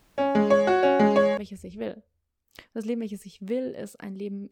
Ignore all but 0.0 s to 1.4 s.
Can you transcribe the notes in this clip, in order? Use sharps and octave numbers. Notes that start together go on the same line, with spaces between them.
C#4
G#3
C#5
F#4
C#4
G#3
C#5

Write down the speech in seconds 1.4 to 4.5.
welches ich will. Das Leben, welches ich will, ist ein Leben